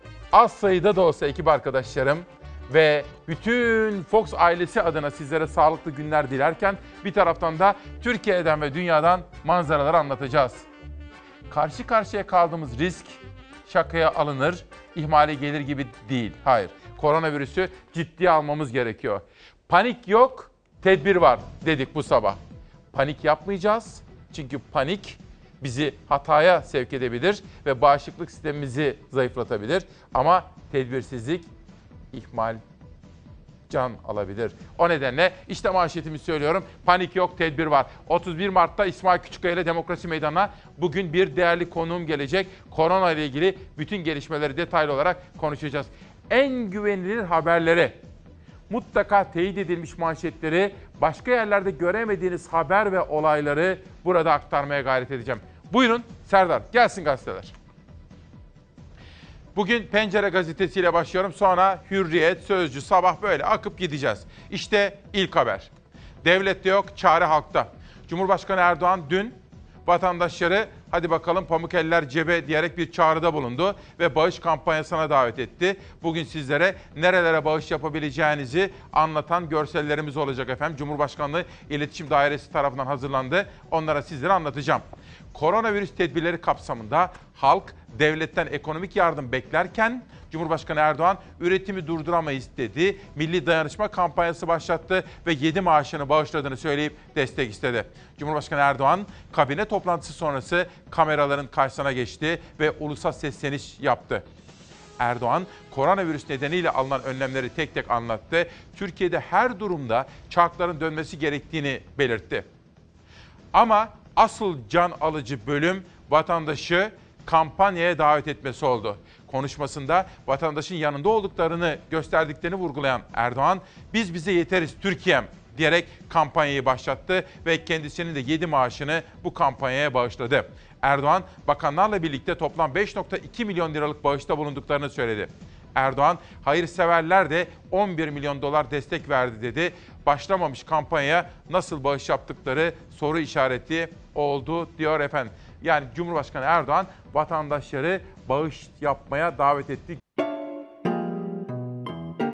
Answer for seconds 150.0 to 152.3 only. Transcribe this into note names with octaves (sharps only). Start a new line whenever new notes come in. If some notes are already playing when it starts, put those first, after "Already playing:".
D4 F4 C#5 E5 F5
F3 G3 G#3 A#3 G#4
B2
E2 C6
D3 A#3 G4 A#4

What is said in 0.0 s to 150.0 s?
az sayıda da olsa ekip arkadaşlarım ve bütün Fox ailesi adına sizlere sağlıklı günler dilerken bir taraftan da Türkiye'den ve dünyadan manzaraları anlatacağız. Karşı karşıya kaldığımız risk şakaya alınır, ihmale gelir gibi değil. Hayır. Koronavirüsü ciddiye almamız gerekiyor. Panik yok, tedbir var dedik bu sabah. Panik yapmayacağız. Çünkü panik bizi hataya sevk edebilir ve bağışıklık sistemimizi zayıflatabilir. Ama tedbirsizlik ihmal can alabilir. O nedenle işte manşetimi söylüyorum. Panik yok, tedbir var. 31 Mart'ta İsmail Küçükkaya ile Demokrasi Meydanı'na bugün bir değerli konuğum gelecek. Korona ile ilgili bütün gelişmeleri detaylı olarak konuşacağız. En güvenilir haberleri, mutlaka teyit edilmiş manşetleri, başka yerlerde göremediğiniz haber ve olayları burada aktarmaya gayret edeceğim. Buyurun Serdar, gelsin gazeteler. Bugün Pencere gazetesiyle başlıyorum. Sonra Hürriyet, Sözcü, Sabah böyle akıp gideceğiz. İşte ilk haber. Devlette yok, çare halkta. Cumhurbaşkanı Erdoğan dün vatandaşları hadi bakalım pamuk eller cebe diyerek bir çağrıda bulundu ve bağış kampanyasına davet etti. Bugün sizlere nerelere bağış yapabileceğinizi anlatan görsellerimiz olacak efendim. Cumhurbaşkanlığı İletişim Dairesi tarafından hazırlandı. Onlara sizlere anlatacağım. Koronavirüs tedbirleri kapsamında halk devletten ekonomik yardım beklerken Cumhurbaşkanı Erdoğan üretimi durduramayız dedi. Milli dayanışma kampanyası başlattı ve 7 maaşını bağışladığını söyleyip destek istedi. Cumhurbaşkanı Erdoğan kabine toplantısı sonrası kameraların karşısına geçti ve ulusal sesleniş yaptı. Erdoğan koronavirüs nedeniyle alınan önlemleri tek tek anlattı. Türkiye'de her durumda çarkların dönmesi gerektiğini belirtti. Ama asıl can alıcı bölüm vatandaşı kampanyaya davet etmesi oldu. Konuşmasında vatandaşın yanında olduklarını gösterdiklerini vurgulayan Erdoğan, biz bize yeteriz Türkiye'm diyerek kampanyayı başlattı ve kendisinin de 7 maaşını bu kampanyaya bağışladı. Erdoğan, bakanlarla birlikte toplam 5.2 milyon liralık bağışta bulunduklarını söyledi. Erdoğan, hayırseverler de 11 milyon dolar destek verdi dedi. Başlamamış kampanyaya nasıl bağış yaptıkları soru işareti oldu diyor efendim. Yani Cumhurbaşkanı Erdoğan vatandaşları bağış yapmaya davet etti.